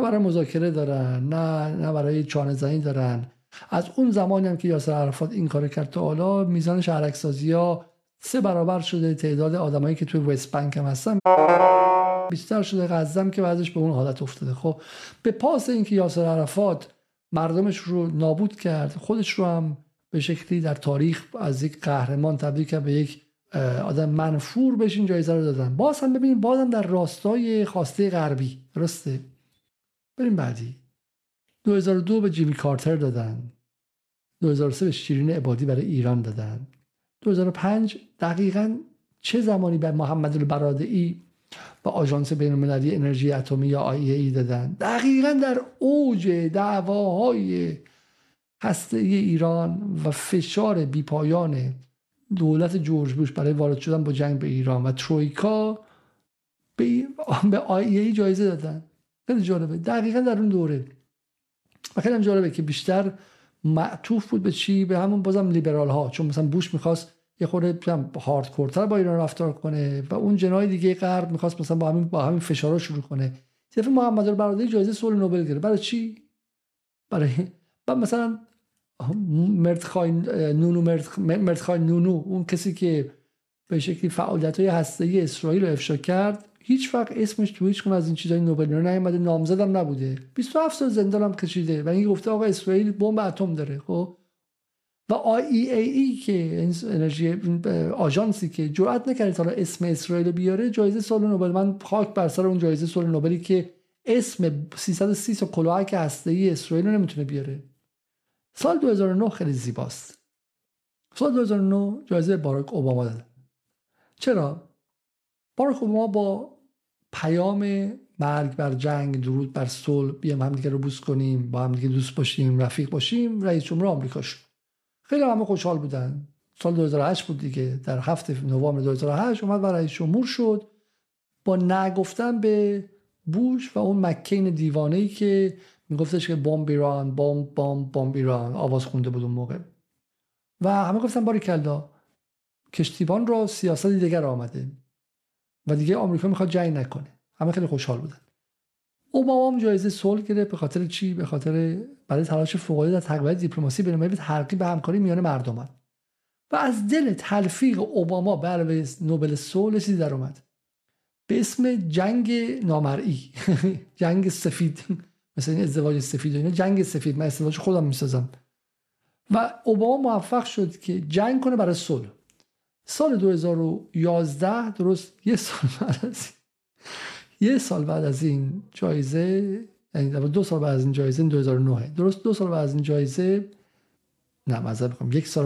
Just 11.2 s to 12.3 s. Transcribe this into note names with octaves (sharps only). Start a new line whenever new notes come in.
F#3
D#3
F3
F#3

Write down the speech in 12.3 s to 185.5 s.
بیشتر شده غزم که بعدش به اون حالت افتاده. خب به پاس اینکه یاسر عرفات مردمش رو نابود کرد خودش رو هم به شکلی در تاریخ از یک قهرمان تبدیل کرد به یک آدم منفور بهش این جایزه رو دادن. باز هم ببینیم بازم در راستای خواسته غربی. درسته؟ بریم بعدی. 2002 به جیمی کارتر دادن. 2003 به شیرین عبادی برای ایران دادن. 2005 دقیقا چه زمانی به محمد البرادعی و آژانس بینالمللی انرژی اتمی یا ای دادن؟ دقیقا در اوج دعواهای هسته ایران و فشار بیپایان دولت جورج بوش برای وارد شدن با جنگ به ایران و ترویکا به, به ای جایزه دادن. خیلی جالبه. دقیقا در اون دوره. و خیلی جالبه که بیشتر معطوف بود به چی؟ به همون بازم لیبرال ها چون مثلا بوش می‌خواست یه خورده هاردکورتر با ایران رفتار کنه و اون جنای دیگه غرب می‌خواست مثلا با همین با همین فشارا شروع کنه. طرف محمد برادری جایزه صلح نوبل گرفت. برای چی؟ برای مثلا مردخای نونو مردخای نونو اون کسی که به شکلی فعالیت های هسته اسرائیل رو افشا کرد هیچ وقت اسمش تو هیچ از این چیزای نوبل نیومده نامزدم نبوده. 27 سال زندان هم کشیده. و این گفته آقا اسرائیل بمب اتم داره. خب؟ و ای که انرژی آژانسی که جرئت نکرد حالا اسم اسرائیل بیاره جایزه صلح نوبل. من خاک بر سر اون جایزه صلح نوبلی که اسم 330 تا کلاهک هسته‌ای اسرائیل رو نمی‌تونه بیاره. سال 2009 خیلی زیباست. سال 2009 جایزه باراک اوباما داده. چرا؟ باراک اوباما با پیام مرگ بر جنگ درود بر صلح بیام همدیگه رو بوس کنیم با همدیگه دوست باشیم رفیق باشیم رئیس جمهور آمریکا شد. خیلی همه خوشحال بودن. سال 2008 بود دیگه. در هفته نوامبر 2008 اومد و رئیس جمهور شد. با نگفتن به بوش و اون مکین دیوانه ای که میگفتش که بمب ایران بمب بمب بمب ایران. آواز خونده بود اون موقع. و همه گفتن باری کلا کشتیبان را سیاستی دیگر آمده. و دیگه آمریکا می‌خواد جنگ نکنه. همه خیلی خوشحال بودن. اوباما هم جایزه صلح گرفت به خاطر چی؟ به خاطر برای تلاش فوق در تقویت دیپلماسی بین ترقی به همکاری میان مردمان و از دل تلفیق اوباما بر نوبل صلح چیزی در اومد. به اسم جنگ نامرئی. جنگ سفید. مثل این ازدواج سفید و اینا. جنگ سفید. من ازدواج خودم می‌سازم. و اوباما موفق شد که جنگ کنه برای صلح. سال 2011 درست یه سال بعد یه سال بعد از این جایزه یعنی دو سال بعد از این جایزه این 2009 درست دو سال بعد از این جایزه نه مذهب می‌خوام. یک سال